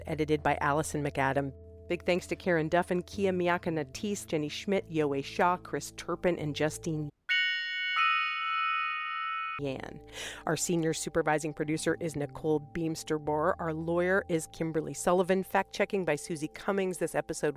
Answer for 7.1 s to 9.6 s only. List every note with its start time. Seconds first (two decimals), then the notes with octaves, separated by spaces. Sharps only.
7.29 F#6 A#6 C#7 F7 F#7
7.96 D#6 E6 A#6 C#7 D#7